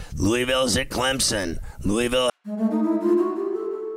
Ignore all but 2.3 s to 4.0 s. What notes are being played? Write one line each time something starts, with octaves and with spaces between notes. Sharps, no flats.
G#3
A3
D#4
E4
F4
F#4
G4
A4
A4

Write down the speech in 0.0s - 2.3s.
Louisville's at Clemson. Louisville